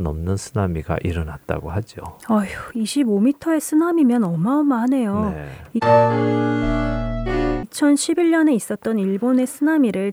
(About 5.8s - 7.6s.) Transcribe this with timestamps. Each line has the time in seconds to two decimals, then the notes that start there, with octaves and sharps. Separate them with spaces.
5.82 A#2 A#3 F#4 A5
6.10 C#4 D4 G#4
6.63 D#1 E5
7.26 C#3 F3 D4 F#4